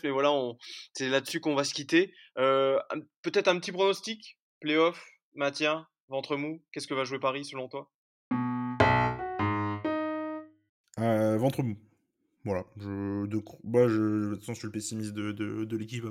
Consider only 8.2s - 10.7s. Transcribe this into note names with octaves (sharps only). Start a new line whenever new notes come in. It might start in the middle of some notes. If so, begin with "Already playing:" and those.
B2
B1
F#4
G#2
D#4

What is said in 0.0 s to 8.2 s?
Mais voilà, c'est là-dessus qu'on va se quitter. Euh, peut-être un petit pronostic, playoff, maintien, ventre mou? Qu'est-ce que va jouer Paris selon toi?